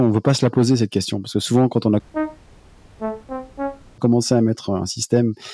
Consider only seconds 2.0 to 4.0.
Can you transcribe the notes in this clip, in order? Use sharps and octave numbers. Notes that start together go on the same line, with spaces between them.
D#4
A3
C4
C#4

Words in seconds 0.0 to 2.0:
On ne veut pas se la poser cette question parce que souvent, quand on a